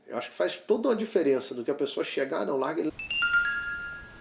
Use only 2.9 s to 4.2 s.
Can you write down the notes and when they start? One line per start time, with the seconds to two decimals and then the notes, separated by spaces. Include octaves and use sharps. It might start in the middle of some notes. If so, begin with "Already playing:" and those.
2.99 E7
3.11 F7
3.22 F6
3.33 F6
3.45 G#6